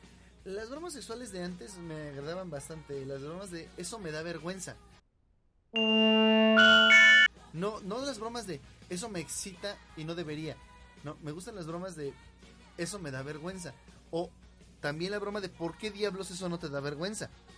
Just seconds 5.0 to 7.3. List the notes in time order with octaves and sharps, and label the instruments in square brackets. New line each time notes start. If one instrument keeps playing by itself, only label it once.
[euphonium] A3 [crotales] F7
[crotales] F6 F#6 F#7
A6 C#7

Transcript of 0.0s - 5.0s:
Las bromas sexuales de antes me agradaban bastante. Las bromas de eso me da vergüenza.